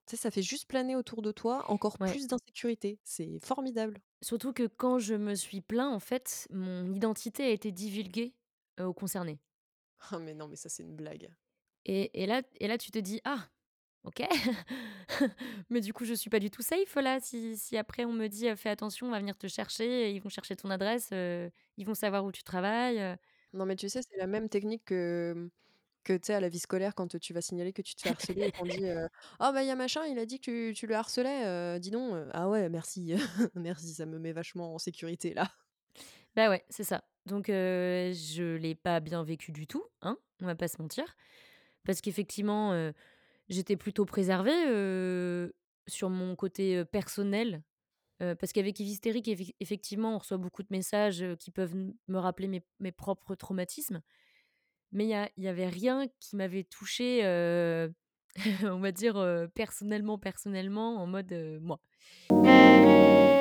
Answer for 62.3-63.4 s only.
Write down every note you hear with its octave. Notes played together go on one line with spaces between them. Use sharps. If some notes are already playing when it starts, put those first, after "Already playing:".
Already playing: G2 D#3 F#3 A#3 D#4
C4
C#4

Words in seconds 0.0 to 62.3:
Tu sais, ça fait juste planer autour de toi encore Ouais. plus d'insécurité. C'est formidable. Surtout que quand je me suis plaint, en fait, mon identité a été divulguée, aux concernés. Ah mais non, mais ça, c'est une blague. Et et là et là, tu te dis: «Ah, OK. Mais du coup, je suis pas du tout safe là, si si après on me dit, «Fais attention, on va venir te chercher, ils vont chercher ton adresse, ils vont savoir où tu travailles». Non, mais tu sais, c'est la même technique que, que tu sais, à la vie scolaire quand, tu vas signaler que tu te fais harceler et qu'on dit, «Ah bah, il y a machin, il a dit que tu tu le harcelais, dis donc, heu». «Ah ouais, merci, merci, ça me met vachement en sécurité là». Bah, ouais, c'est ça. Donc je l'ai pas bien vécu du tout, hein, on va pas se mentir. Parce qu'effectivement, j'étais plutôt préservée, sur mon côté, personnel, parce qu'avec Hystérique, effe effectivement, on reçoit beaucoup de messages, qui peuvent me rappeler mes mes propres traumatismes. Mais il y a il y avait rien qui m'avait touchée, on va dire, personnellement, personnellement, en mode, moi.